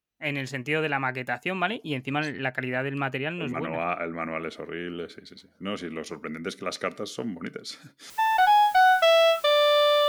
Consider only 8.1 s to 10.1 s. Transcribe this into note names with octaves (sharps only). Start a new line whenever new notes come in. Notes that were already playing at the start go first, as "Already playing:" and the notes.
A5
F#5
G#5
F#5
E5
D5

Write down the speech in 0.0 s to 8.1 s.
en el sentido de la maquetación, ¿vale? Y encima la calidad del material no El es buena. manual, el manual es horrible, sí, sí, sí. No, sí, lo sorprendente es que las cartas son bonitas.